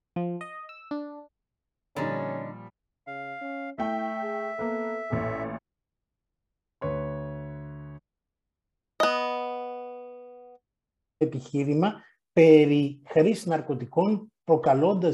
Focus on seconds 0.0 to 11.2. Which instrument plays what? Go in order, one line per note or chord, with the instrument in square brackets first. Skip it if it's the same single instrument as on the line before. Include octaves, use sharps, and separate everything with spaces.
[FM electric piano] F3
D#5
E6
D4
[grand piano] A#2 F3 G3 [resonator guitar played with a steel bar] D3 D#4 [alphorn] C#4
[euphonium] C#3 [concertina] F5
[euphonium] C#4
[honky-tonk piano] A3 G5 [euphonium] E4 [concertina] E5
[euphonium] G#4
[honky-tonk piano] A#3 B3 [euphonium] A4
[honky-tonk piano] A1 A#2 [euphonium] A4
[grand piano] D2 B4 C#5 C6
[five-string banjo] B3 D#5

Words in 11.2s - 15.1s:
επιχείρημα περί χρήση ναρκωτικών προκαλώντας,